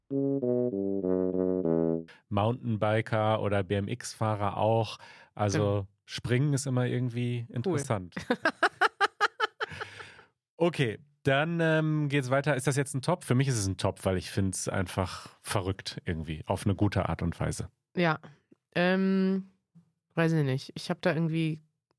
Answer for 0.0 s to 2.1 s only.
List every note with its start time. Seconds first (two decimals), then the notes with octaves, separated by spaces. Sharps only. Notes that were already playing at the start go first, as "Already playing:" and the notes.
0.11 C#3
0.42 B2
0.72 G2
1.03 F#2
1.33 F#2
1.64 E2